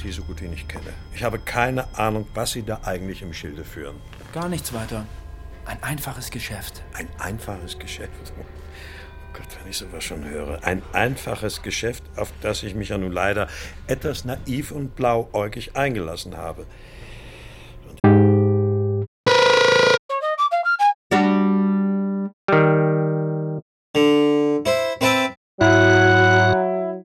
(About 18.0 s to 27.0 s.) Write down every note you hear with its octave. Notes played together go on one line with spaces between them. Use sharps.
G#2 G4
A#4 B4
C#5
D#5
D6
F5
F6
G#5
G3 D4 F#4
D#3 G3
D3
E4 C5
C4 B4 E5 G5 A5
G#2 F#3 E4 F#4 F#5